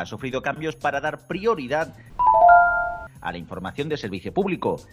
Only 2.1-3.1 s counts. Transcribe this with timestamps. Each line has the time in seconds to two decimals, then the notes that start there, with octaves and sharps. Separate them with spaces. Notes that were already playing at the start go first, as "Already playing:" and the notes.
2.19 B5
2.27 A5
2.34 E5
2.41 F5
2.49 F6